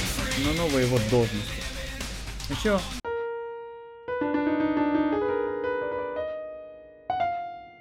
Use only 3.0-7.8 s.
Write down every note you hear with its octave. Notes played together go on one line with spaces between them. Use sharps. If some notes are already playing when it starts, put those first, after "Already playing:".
A#4
B4
D4
D4
D#4
D#4
D4
D#4
G#4
B4
A#4
A#4
B4
D5
B4
D5
D#5
F#5
F5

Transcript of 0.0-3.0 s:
на новой его должности. Еще